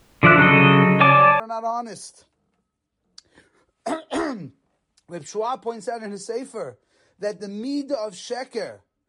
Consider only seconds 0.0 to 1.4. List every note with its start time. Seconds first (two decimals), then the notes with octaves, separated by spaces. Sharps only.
0.23 D3 F3 D5 E5 F#6
0.38 C#3 F#3 A4 D#5
1.00 C#5 D5 G#5 A5 D6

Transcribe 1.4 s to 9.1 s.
are not honest. Reb Schwab points out in his Sefer that the midah of sheker,